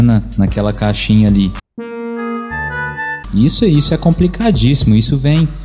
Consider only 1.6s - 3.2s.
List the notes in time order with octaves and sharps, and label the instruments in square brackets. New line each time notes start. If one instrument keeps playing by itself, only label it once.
[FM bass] A#3
[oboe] G#4
[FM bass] D2 [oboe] A5
[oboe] B4
A5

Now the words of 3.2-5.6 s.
Isso, isso é complicadíssimo, isso vem